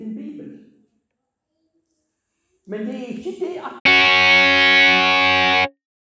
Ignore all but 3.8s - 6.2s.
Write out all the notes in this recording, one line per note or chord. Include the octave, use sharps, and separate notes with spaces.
C#4 F#4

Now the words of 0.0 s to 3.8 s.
din bibel. Men det er ikke det at